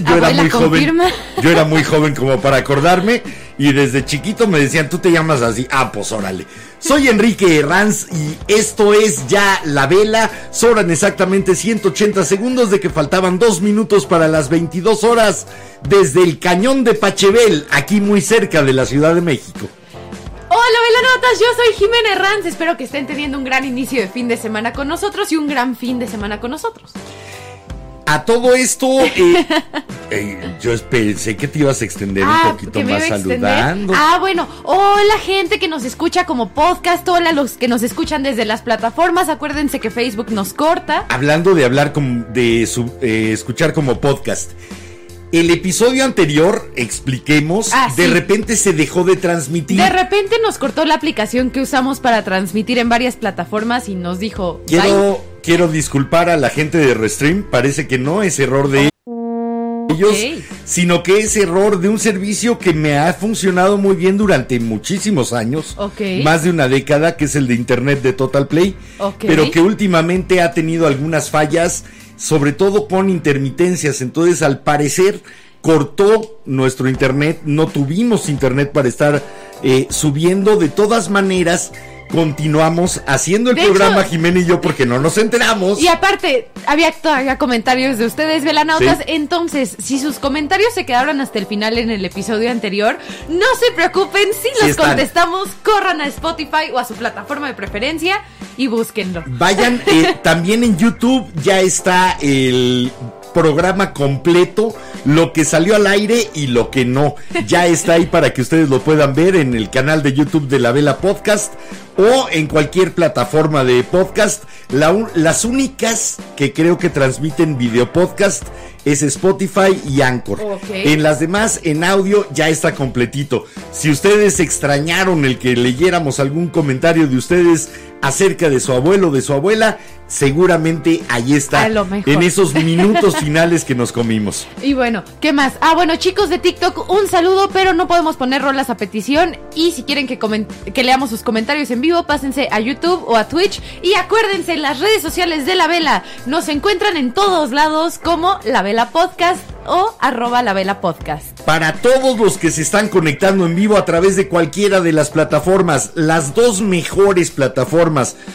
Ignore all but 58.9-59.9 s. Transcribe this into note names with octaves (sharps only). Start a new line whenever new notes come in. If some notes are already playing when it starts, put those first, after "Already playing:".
A#3